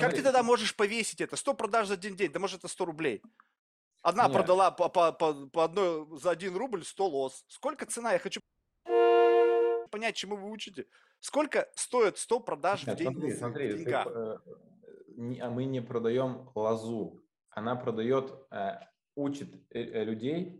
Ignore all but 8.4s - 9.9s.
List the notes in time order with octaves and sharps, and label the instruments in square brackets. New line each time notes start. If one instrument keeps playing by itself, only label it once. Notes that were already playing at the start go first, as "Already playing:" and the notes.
[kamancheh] F4 [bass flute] A#4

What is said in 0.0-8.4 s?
как смотри, ты тогда можешь повесить это? 100 продаж за один день, да может это 100 рублей. Одна Нет. продала по, по, по, по одной за один рубль 100 лоз. Сколько цена? Я хочу